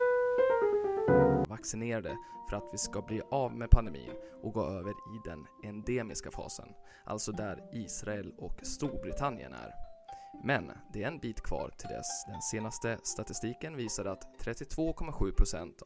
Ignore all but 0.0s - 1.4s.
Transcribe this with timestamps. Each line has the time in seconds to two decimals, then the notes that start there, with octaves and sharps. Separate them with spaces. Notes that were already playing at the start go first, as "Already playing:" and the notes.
Already playing: B4
0.38 C5
0.50 A#4
0.62 G#4
0.73 G#4
0.84 G4
0.97 A4
1.08 D2 C#3 F#3 B3 B4
1.19 A#4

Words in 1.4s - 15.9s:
vaccinerade för att vi ska bli av med pandemin och gå över i den endemiska fasen, alltså där Israel och Storbritannien är. Men det är en bit kvar till dess. Den senaste statistiken visar att 32,7%